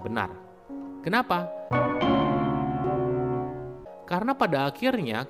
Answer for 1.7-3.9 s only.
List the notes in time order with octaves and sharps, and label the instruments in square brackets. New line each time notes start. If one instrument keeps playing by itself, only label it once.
[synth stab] B2 B3 D4 [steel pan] D#5 C#6
[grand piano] D2 [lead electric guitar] C3 C6 [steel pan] C#4 F4
[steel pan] F#4 D5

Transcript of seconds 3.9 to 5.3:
Karena pada akhirnya